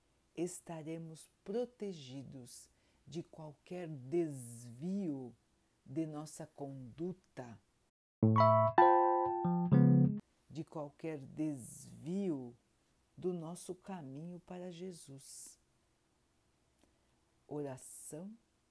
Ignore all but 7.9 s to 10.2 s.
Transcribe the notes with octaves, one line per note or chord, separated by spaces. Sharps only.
A2
E5 B5 C#6
F4 C5 G5 A5 B5
F3
C#3 F3 G#3 B3